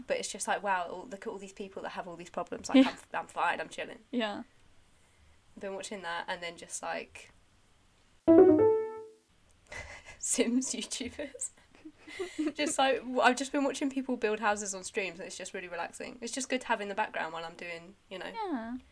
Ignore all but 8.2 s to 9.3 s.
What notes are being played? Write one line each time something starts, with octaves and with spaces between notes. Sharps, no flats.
E4
F#4
D#4
A4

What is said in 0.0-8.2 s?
but it's just like wow. all- Look at all these people that have all these problems. Like Yeah. I'm, I'm fine. I'm chilling. Yeah. I've been watching that, and then just like